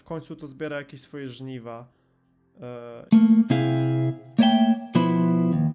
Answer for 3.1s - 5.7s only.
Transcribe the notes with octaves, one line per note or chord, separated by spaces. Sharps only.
A3 A#3
C3 C4 E4 G#4 F5
A3 A#3 C#5 D5 E5 G5
B2 F3 B3 E4 C5 B5
D#2